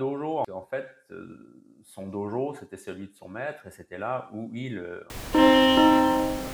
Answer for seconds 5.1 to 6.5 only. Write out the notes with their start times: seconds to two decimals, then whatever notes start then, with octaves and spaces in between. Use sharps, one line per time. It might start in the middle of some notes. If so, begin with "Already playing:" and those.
5.34 C4 D#4
5.77 D#4